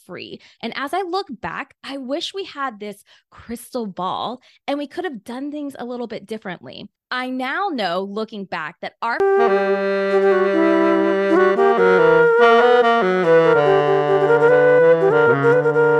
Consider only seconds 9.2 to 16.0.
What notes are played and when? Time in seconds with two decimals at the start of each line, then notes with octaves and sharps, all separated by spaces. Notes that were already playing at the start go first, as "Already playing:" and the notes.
Already playing: G4
9.39 A#3
9.48 G3
10.11 G4
10.21 G4
10.32 F#4
10.53 E4
11.30 E4
11.36 G3 F#4
11.56 A#3 G4
11.78 F#3 A#4
11.99 E3
12.41 A#3
12.61 B3
12.82 A#3
13.02 F#3
13.24 E3 B4
13.44 A#4
13.55 D3
13.65 G4
13.86 G4
14.07 G4
14.20 G4
14.28 A#4
14.40 A#4
14.49 D3 B4
14.80 E3
15.01 G4
15.11 D3 A#4
15.27 B2
15.32 C#3
15.42 A#4
15.52 D3 B4
15.63 A#4
15.74 A#4